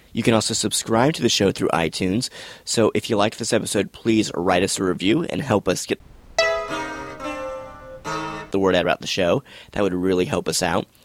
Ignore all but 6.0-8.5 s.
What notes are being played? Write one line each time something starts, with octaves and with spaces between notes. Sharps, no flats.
G#4 B4 E5
C3 A#3 D#4
C4 D4
G#2 D#3 A4